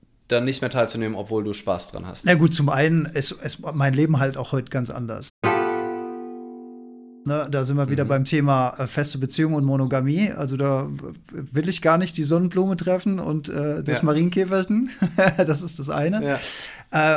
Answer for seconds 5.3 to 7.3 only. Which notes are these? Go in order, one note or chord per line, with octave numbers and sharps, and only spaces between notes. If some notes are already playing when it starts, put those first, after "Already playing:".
B3 F4 G4 A4